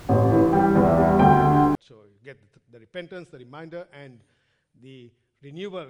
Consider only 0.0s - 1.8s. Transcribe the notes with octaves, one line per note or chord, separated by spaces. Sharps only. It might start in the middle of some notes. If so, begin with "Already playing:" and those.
A1
E3
G3 G5
E2
E5
G3
D2 G5
D3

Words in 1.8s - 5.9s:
So you get the, the repentance, the reminder, and the renewal.